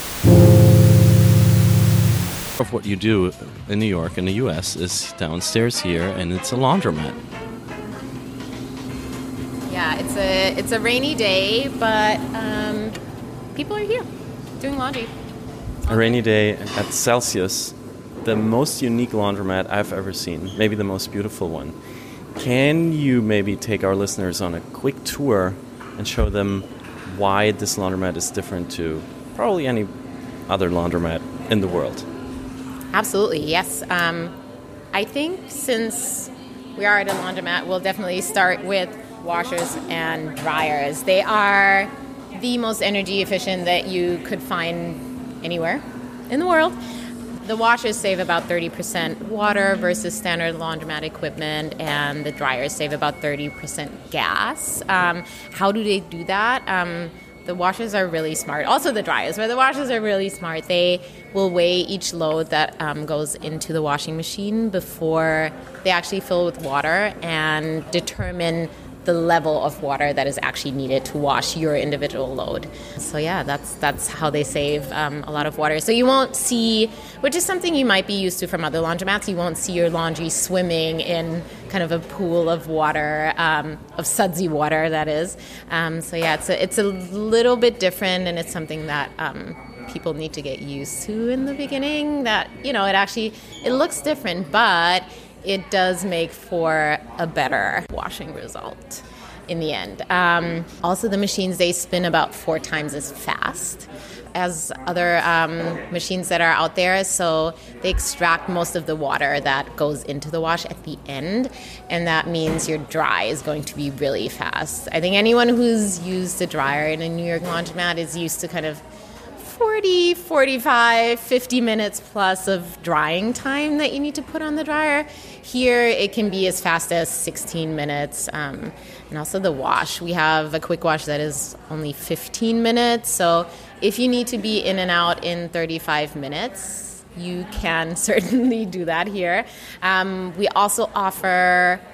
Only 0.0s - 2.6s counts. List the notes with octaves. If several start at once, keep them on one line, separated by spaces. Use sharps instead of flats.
F#2 A2 C#3 F3